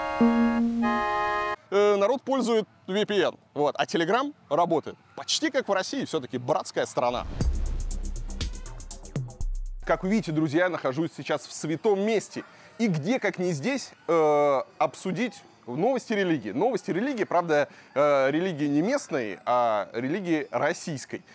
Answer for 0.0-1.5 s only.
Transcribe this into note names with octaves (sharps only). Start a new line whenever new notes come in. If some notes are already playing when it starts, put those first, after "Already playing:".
Already playing: D#4 C#5 F5 G#5
A#3
F4 G#4 D#5 G#5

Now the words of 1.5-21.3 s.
э, народ пользует VPN. Вот. А Telegram работает. Почти как в России, все-таки братская страна. Как видите, друзья, я нахожусь сейчас в святом месте. И где, как не здесь, э, обсудить новости религии. Новости религии, правда, э, религии не местной, а религии российской.